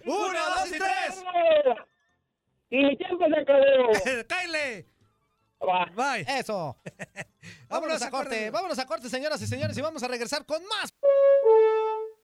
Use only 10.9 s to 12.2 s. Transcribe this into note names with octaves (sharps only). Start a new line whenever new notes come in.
C#5
A4